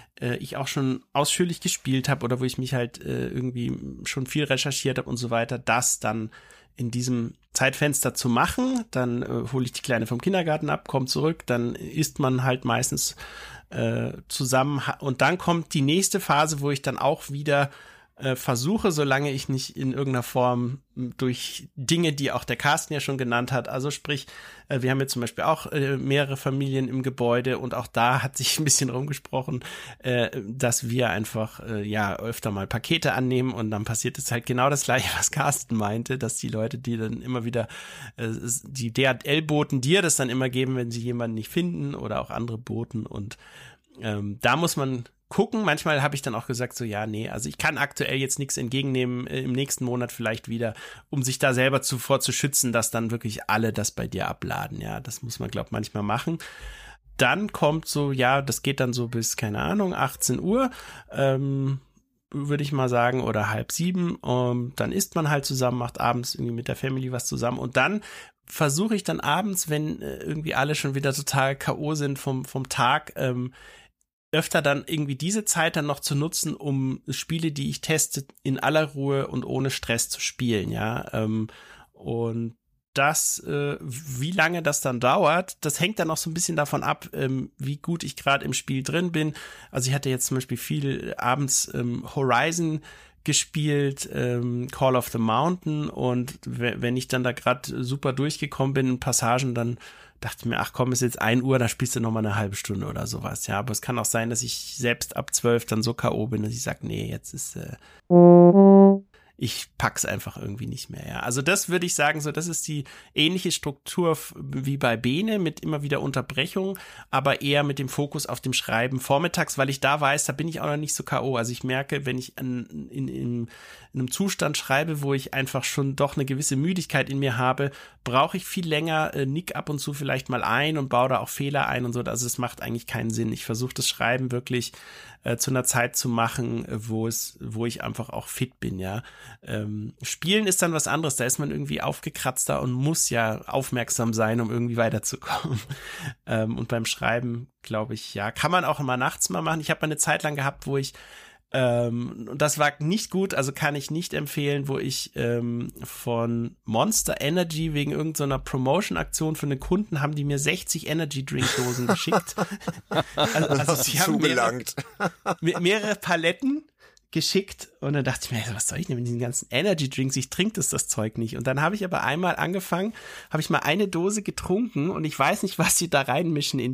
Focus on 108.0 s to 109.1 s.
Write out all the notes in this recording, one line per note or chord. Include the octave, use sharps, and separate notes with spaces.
F3
G3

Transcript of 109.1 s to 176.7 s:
ich pack's einfach irgendwie nicht mehr. Ja. Also das würde ich sagen, so das ist die ähnliche Struktur wie bei Bene mit immer wieder Unterbrechung, aber eher mit dem Fokus auf dem Schreiben vormittags, weil ich da weiß, da bin ich auch noch nicht so KO. Also ich merke, wenn ich in, in, in einem Zustand schreibe, wo ich einfach schon doch eine gewisse Müdigkeit in mir habe, brauche ich viel länger, äh, nick ab und zu vielleicht mal ein und baue da auch Fehler ein und so. Also es macht eigentlich keinen Sinn. Ich versuche das Schreiben wirklich äh, zu einer Zeit zu machen, wo es, wo ich einfach auch fit bin, ja. Ähm, Spielen ist dann was anderes, da ist man irgendwie aufgekratzter und muss ja aufmerksam sein, um irgendwie weiterzukommen. ähm, und beim Schreiben, glaube ich, ja, kann man auch immer nachts mal machen. Ich habe mal eine Zeit lang gehabt, wo ich ähm, und das war nicht gut, also kann ich nicht empfehlen, wo ich ähm, von Monster Energy wegen irgendeiner Promotion-Aktion für einen Kunden haben die mir 60 Energy Drink Dosen geschickt. also, also sie haben mehrere, mehrere Paletten geschickt und dann dachte ich mir, was soll ich denn mit diesen ganzen Energy Drinks? Ich trinke das das Zeug nicht. Und dann habe ich aber einmal angefangen, habe ich mal eine Dose getrunken und ich weiß nicht, was sie da reinmischen in